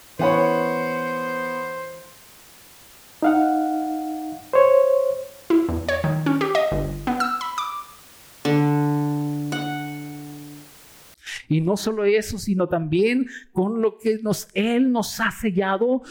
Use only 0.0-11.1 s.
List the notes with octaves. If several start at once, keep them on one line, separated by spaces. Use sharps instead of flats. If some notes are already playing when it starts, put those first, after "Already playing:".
E3 B3 C5 C#5 F#5 B5
D#4 F5 F#5
C5 C#5
E4
E2
C#5
D#3
C#4
G4
D#5
G1
B3
E6
B5
D6
D3
F#5